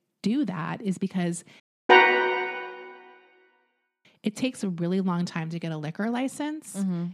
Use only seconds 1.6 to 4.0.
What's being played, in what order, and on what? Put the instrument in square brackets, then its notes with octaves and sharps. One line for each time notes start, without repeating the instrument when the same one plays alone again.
[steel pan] F#4 B4 F#5 G5 A#5 B5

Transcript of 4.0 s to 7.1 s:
it takes a really long time to get a liquor license mm-hmm.